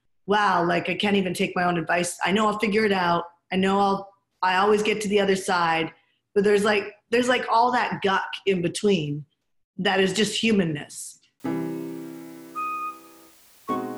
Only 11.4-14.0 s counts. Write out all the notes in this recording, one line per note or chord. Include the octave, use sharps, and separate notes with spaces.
C3 E3 G3
D#6
B2 G#3 C4 D#4 F#4 C#6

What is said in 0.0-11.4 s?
wow like i can't even take my own advice. I know i'll figure it out. I know i'll i always get to the other side. But there's like there's like all that guck in between that is just humanness.